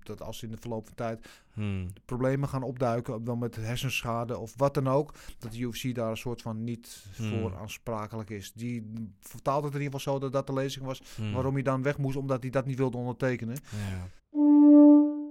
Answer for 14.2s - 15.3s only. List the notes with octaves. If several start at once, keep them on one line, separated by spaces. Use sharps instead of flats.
D4